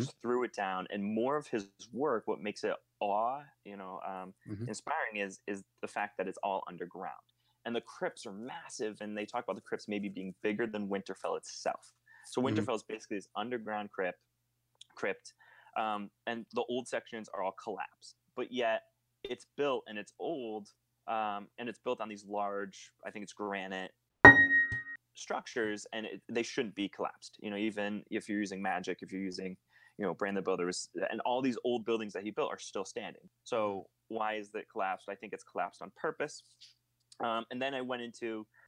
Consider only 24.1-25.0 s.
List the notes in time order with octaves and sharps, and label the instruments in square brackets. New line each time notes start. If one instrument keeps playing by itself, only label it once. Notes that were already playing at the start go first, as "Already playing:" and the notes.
[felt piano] A#6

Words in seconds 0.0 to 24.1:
just threw it down, and more of his work. What makes it awe, you know, um, Mhm. inspiring is is the fact that it's all underground, and the crypts are massive. And they talk about the crypts maybe being bigger than Winterfell itself. So Mhm. Winterfell is basically this underground crypt, crypt, um, and the old sections are all collapsed, but yet it's built and it's old, um, and it's built on these large, I think it's granite